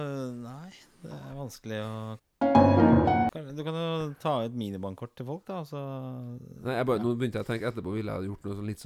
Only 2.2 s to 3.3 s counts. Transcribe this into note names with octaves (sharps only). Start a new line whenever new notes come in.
C#4 F5
G1 C4 C#4 G#5
F3 A#3 D#4
E2
F#5